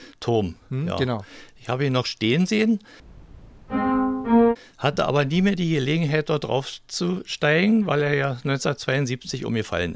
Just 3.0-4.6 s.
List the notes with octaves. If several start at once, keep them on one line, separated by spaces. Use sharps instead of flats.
G#3 C4
A#3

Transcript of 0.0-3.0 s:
Turm. Hm, ja. Genau. Ich habe ihn noch stehen sehen,